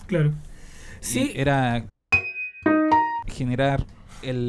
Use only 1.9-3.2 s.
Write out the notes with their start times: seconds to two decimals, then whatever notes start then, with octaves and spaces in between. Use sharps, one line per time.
2.12 D#7
2.66 D#4
2.92 A#5